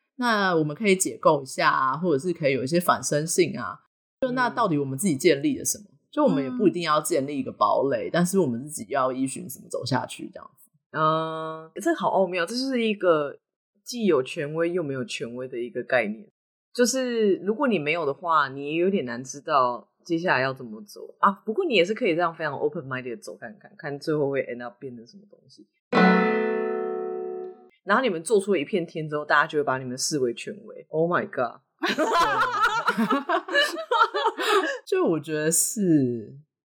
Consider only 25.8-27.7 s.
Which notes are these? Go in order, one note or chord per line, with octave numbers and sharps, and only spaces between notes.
F#3 A3 B3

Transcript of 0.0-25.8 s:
那我们可以解构一下啊，或者是可以有一些反身性啊。就那到底我们自己建立了什么？就我们也不一定要建立一个堡垒，但是我们自己要依循什么走下去，这样子。嗯，这好奥妙，这就是一个既有权威又没有权威的一个概念。就是如果你没有的话，你也有点难知道接下来要怎么走啊。不过你也是可以这样非常 open minded 的走看看，看最后会 end up 变成什么东西。